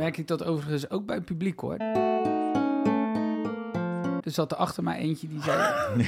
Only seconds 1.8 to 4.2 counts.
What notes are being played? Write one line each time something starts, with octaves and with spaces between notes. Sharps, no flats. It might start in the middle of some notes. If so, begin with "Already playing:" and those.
Already playing: A3
F#4
D#4
C#4
A3
D#4
A#3
F3
C#4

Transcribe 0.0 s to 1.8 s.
merk ik dat overigens ook bij het publiek hoor.